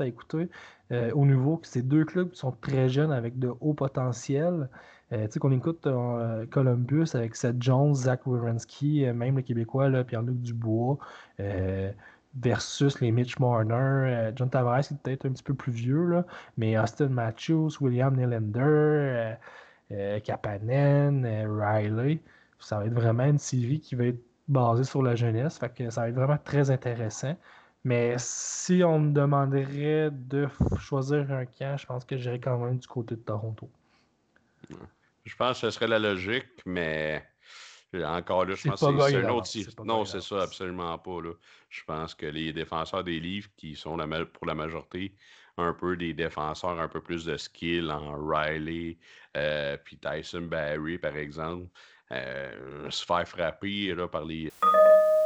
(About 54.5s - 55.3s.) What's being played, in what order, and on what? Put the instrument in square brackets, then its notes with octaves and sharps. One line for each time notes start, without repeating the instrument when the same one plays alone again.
[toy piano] D#6
D#5
D#5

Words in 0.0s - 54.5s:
à écouter euh, au niveau que ces deux clubs sont très jeunes avec de hauts potentiels. Euh, tu sais qu'on écoute Columbus avec Seth Jones, Zach Wierenski, même le Québécois Pierre-Luc Dubois versus les Mitch Marner, John Tavares qui est peut-être un petit peu plus vieux, mais Austin Matthews, William Nylander, euh, Kapanen, euh, Riley. Ça va être vraiment une série qui va être basée sur la jeunesse. Fait que ça va être vraiment très intéressant. Mais si on me demanderait de choisir un camp, je pense que j'irais quand même du côté de Toronto. Je pense que ce serait la logique, mais encore là, je pense que c'est un autre. Non, c'est ça, absolument pas. Là. Je pense que les défenseurs des livres, qui sont la, pour la majorité un peu des défenseurs un peu plus de skill en Riley, euh, puis Tyson Barry, par exemple, euh, se faire frapper là, par les.